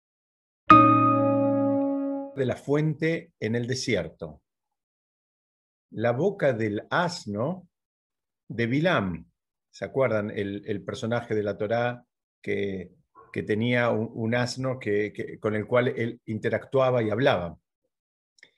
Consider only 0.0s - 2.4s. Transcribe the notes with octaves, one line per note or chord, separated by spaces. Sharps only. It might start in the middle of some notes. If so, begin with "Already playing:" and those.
A#2 G#3 C#4 D#4 D#6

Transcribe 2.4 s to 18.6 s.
de la fuente en el desierto, la boca del asno de Bilam. ¿Se acuerdan? El, personaje de la Torá que, tenía un, asno que, con el cual él interactuaba y hablaba.